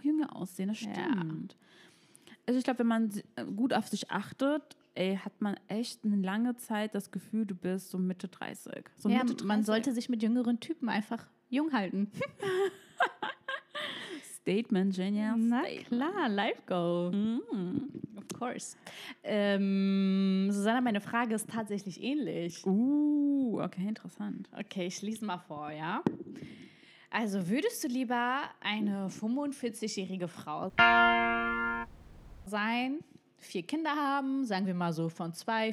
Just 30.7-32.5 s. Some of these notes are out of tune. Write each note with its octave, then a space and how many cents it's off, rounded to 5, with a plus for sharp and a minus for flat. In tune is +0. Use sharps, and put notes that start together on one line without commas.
A#3 +0 F4 +0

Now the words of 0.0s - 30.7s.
jünger aussehen, das stimmt. Also ich glaube, wenn man gut auf sich achtet, ey, hat man echt eine lange Zeit das Gefühl, du bist so Mitte 30. So Ja, Mitte 30. man sollte sich mit jüngeren Typen einfach jung halten. Statement, Genial. Na klar, Life Goal. Of course. Ähm, Susanna, meine Frage ist tatsächlich ähnlich. Uh, okay, interessant. Okay, ich lese mal vor, ja? Also, würdest du lieber eine 45-jährige Frau